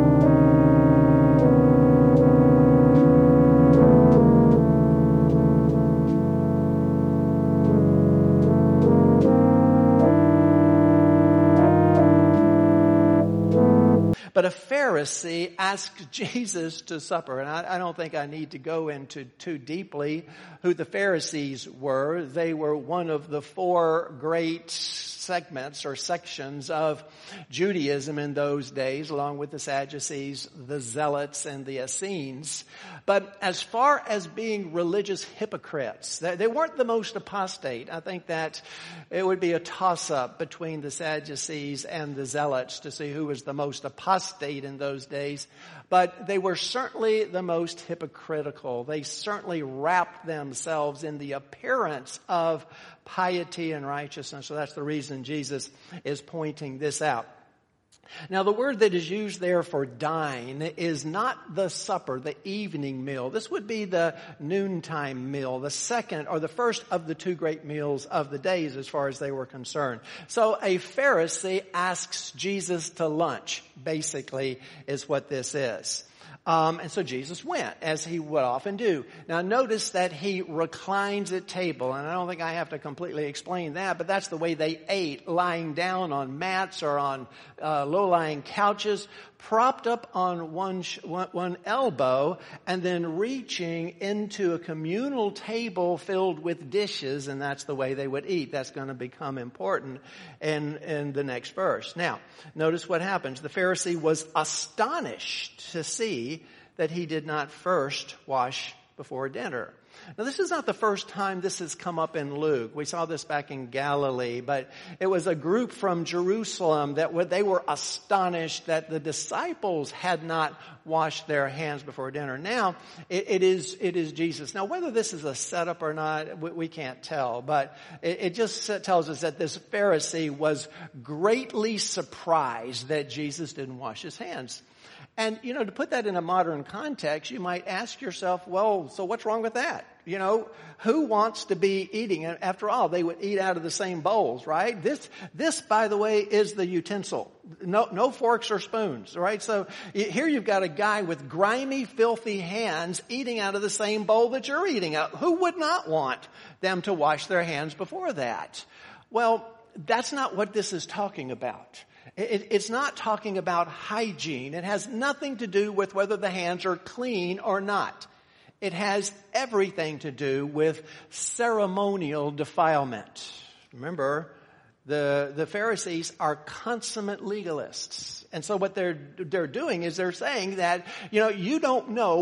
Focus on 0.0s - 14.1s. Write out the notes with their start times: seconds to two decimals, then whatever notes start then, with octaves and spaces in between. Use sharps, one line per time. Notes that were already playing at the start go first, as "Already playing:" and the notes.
Already playing: D2 C3 D#3 D4
0.22 C#4 D#4
1.40 B3 C#4
2.18 B3 C#4
2.97 D#2 C#3 E3
3.75 A3 B3
4.14 G#3 A#3
4.53 A3
5.31 A3
5.71 A3
6.10 F#2 C#3 E3
7.66 G#3
8.44 A3
8.83 G#3 A#3
9.23 G2 D#3 A#3 C4
10.01 D4 E4
11.58 D#4 F4
11.97 D4 E4
12.36 G#2 E3
13.53 A3 B3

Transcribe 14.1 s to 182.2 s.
But a Pharisee asked Jesus to supper, and I, I, don't think I need to go into too deeply who the Pharisees were. They were one of the four great segments or sections of Judaism in those days, along with the Sadducees, the Zealots, and the Essenes. But as far as being religious hypocrites, they weren't the most apostate. I think that it would be a toss-up between the Sadducees and the Zealots to see who was the most apostate in those days. But they were certainly the most hypocritical. They certainly wrapped themselves in the appearance of piety and righteousness. So that's the reason Jesus is pointing this out. Now the word that is used there for dine is not the supper, the evening meal. This would be the noontime meal, the second or the first of the two great meals of the days as far as they were concerned. So a Pharisee asks Jesus to lunch, basically is what this is. Um, and so Jesus went, as he would often do. Now notice that he reclines at table, and I don't think I have to completely explain that, but that's the way they ate, lying down on mats or on uh, low-lying couches, propped up on one, one elbow, and then reaching into a communal table filled with dishes, and that's the way they would eat. That's going to become important in, in the next verse. Now, notice what happens. The Pharisee was astonished to see that he did not first wash before dinner. Now this is not the first time this has come up in Luke. We saw this back in Galilee, but it was a group from Jerusalem that they were astonished that the disciples had not washed their hands before dinner. Now it, it is it is Jesus. Now whether this is a setup or not, we, we can't tell, but it, it just tells us that this Pharisee was greatly surprised that Jesus didn't wash his hands. And, you know, to put that in a modern context, you might ask yourself, well, so what's wrong with that? You know, who wants to be eating? And after all, they would eat out of the same bowls, right? This, this, by the way, is the utensil. No, no forks or spoons, right? So here you've got a guy with grimy, filthy hands eating out of the same bowl that you're eating out. Who would not want them to wash their hands before that? Well, that's not what this is talking about. It, it's not talking about hygiene. It has nothing to do with whether the hands are clean or not. It has everything to do with ceremonial defilement. Remember, the, the Pharisees are consummate legalists. And so what they're, they're doing is they're saying that, you know, you don't know